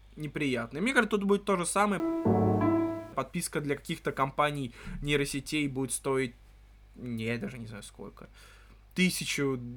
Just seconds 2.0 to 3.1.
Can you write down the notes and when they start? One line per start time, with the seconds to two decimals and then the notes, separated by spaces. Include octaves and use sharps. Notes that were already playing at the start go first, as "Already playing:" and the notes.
Already playing: E4
2.25 G#1 G#2 F#3 A3
2.61 E4